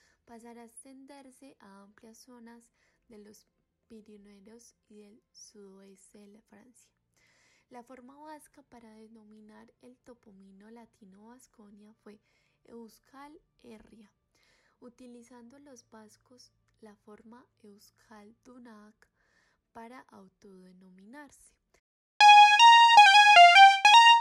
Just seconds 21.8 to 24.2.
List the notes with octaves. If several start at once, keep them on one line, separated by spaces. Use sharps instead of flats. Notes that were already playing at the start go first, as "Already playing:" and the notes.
G#5
A#5
G#5
G5
G#5
F5
G5
G#5
A#5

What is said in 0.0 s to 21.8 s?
pasará a extenderse a amplias zonas de los Pirineos y del sudoeste de la Francia. La forma vasca para denominar el topomino latino Vasconia fue Euskal Herria, utilizando los vascos la forma Euskal Dunak para autodenominarse.